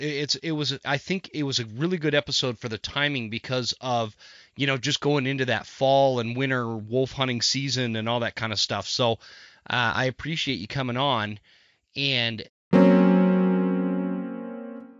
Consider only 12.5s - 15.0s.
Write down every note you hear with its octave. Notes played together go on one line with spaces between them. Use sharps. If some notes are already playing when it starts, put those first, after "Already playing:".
F#3 A#3 C4 C#4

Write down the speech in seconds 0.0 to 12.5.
It, it's it was I think it was a really good episode for the timing because of you know just going into that fall and winter wolf hunting season and all that kind of stuff. So uh, I appreciate you coming on, and